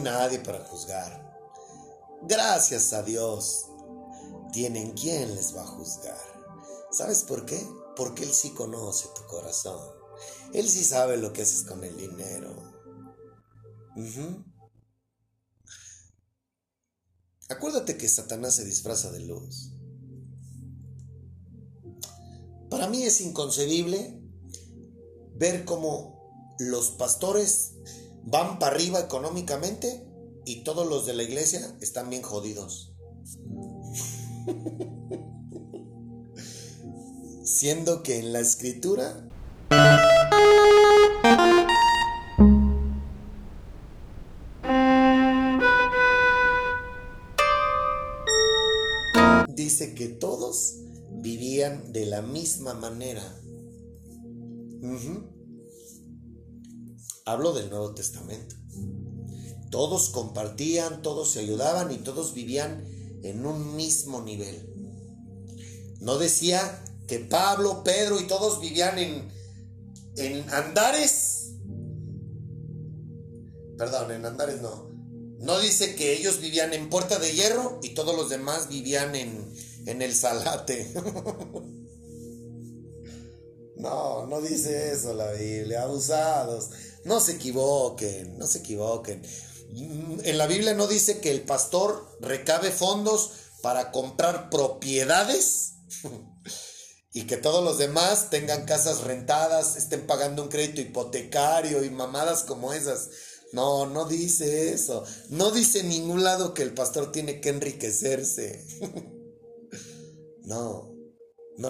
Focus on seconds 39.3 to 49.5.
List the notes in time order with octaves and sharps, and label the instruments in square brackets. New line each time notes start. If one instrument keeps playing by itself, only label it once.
[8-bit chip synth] D3 E5 F#6
E5
G#4
A#3 G5
F4
A#5
[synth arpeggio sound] C#2 G#3
[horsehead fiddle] C4
B4
B4
[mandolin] C5 D5 [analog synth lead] D#6
[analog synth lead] A4 [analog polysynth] A#6
[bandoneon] F2 E4 A#4 [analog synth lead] A#3 [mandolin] D#4 C#5 F6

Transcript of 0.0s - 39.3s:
nadie para juzgar. Gracias a Dios. Tienen quien les va a juzgar. ¿Sabes por qué? Porque Él sí conoce tu corazón. Él sí sabe lo que haces con el dinero. Acuérdate que Satanás se disfraza de luz. Para mí es inconcebible ver cómo los pastores van para arriba económicamente y todos los de la iglesia están bien jodidos. Siendo que en la escritura